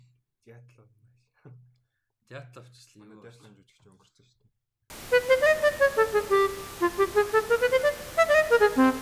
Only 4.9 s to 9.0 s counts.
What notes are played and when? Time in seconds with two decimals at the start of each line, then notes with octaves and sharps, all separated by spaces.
5.12 B4
5.29 C5
5.42 D5
5.46 D#5
5.63 D5
5.80 C#5
5.97 A4
6.13 G#4
6.30 G4
6.81 F4
6.98 G4
7.15 G#4
7.33 A4
7.50 A#4
7.61 B4
7.71 C5
7.83 D5
8.17 E5
8.29 D5
8.34 D#5
8.50 A#4
8.60 G#4
8.76 C4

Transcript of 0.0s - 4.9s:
Дятлов. Дятлов ч л юм. Дятлов жүжигч өнгөрсөн шүү дээ.